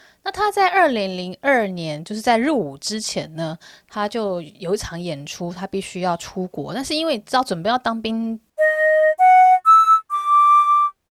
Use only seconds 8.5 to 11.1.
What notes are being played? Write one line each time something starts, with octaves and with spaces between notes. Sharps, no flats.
D#5
F#5
E6
D6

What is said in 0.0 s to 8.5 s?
那他在二零零二年就是在入伍之前呢，他就有一场演出，他必须要出国，但是因为知道准备要当兵。